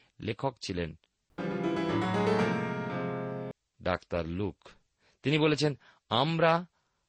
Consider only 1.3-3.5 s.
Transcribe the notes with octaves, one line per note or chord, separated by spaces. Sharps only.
C#3 E3 F3 G3 F4
F3 F4
E3 E4
E3 E4
A2 F#3 D4
F#3 F#4
G#3 G#4
A3 A4
C3 F3 G#3 A#3 A#4
C3 F3 G#3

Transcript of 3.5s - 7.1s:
ডাক্তার লুক। তিনি বলেছেন, আমরা